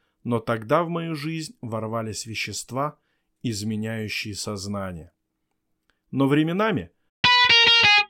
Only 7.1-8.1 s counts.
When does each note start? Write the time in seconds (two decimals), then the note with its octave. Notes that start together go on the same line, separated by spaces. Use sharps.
7.25 B4
7.50 A#4
7.68 A#4
7.85 G#4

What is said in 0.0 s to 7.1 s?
но тогда в мою жизнь ворвались вещества, изменяющие сознание. Но временами